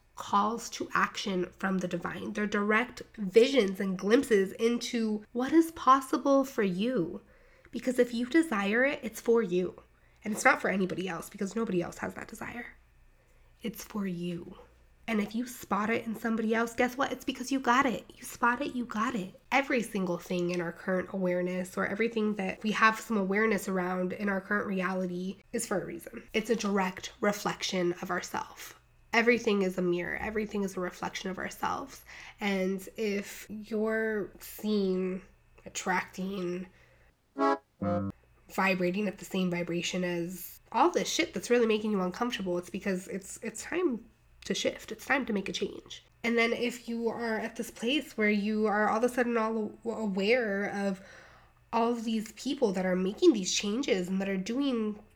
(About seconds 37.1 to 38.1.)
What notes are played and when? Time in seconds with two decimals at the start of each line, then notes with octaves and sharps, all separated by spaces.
37.38 G#3 C#4 E4
37.82 G2 F3